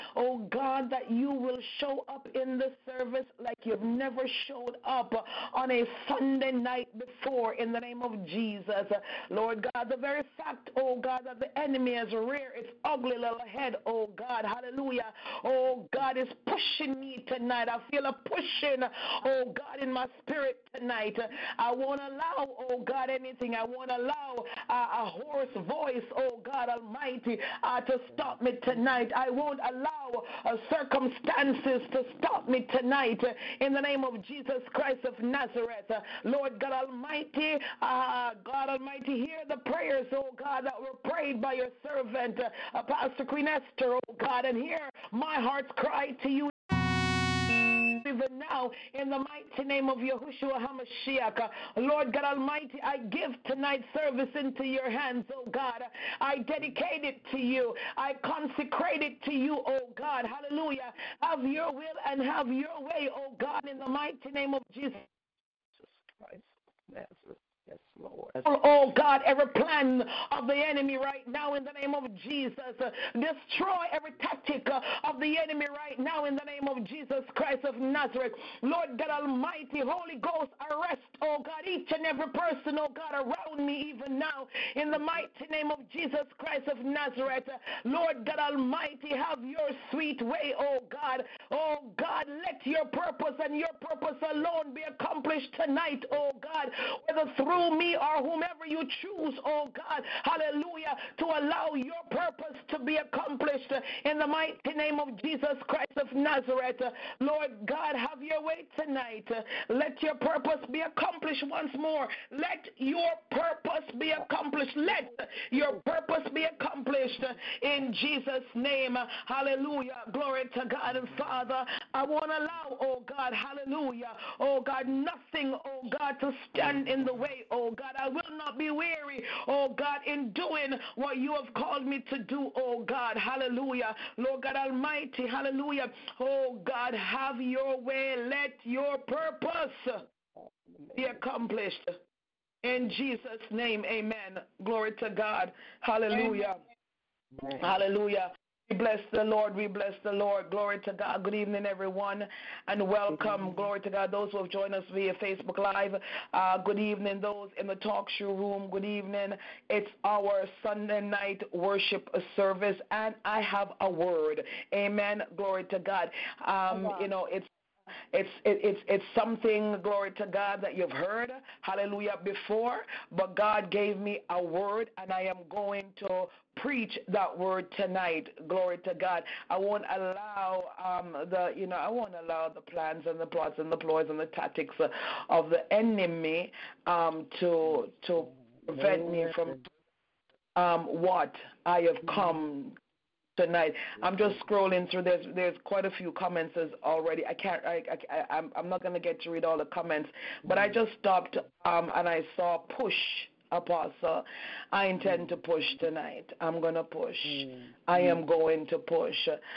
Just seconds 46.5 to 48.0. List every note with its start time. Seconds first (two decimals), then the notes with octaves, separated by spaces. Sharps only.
46.72 F2 B2 F#4
47.49 A#3 E7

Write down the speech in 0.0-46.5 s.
oh God, that you will show up in the service like you've never showed up on a Sunday night before in the name of Jesus. Lord God, the very fact, oh God, that the enemy has reared its ugly little head, oh God, hallelujah. Oh God is pushing me tonight. I feel a pushing, oh God, in my spirit tonight. I won't allow, oh God, anything. I won't allow uh, a hoarse voice, oh God Almighty, uh, to stop me tonight. I won't allow uh, to stop me tonight. In the name of Jesus Christ of Nazareth, Lord God Almighty, uh, God Almighty, hear the prayers, oh God, that were prayed by your servant, uh, Pastor Queen Esther, oh God, and hear my heart's cry to you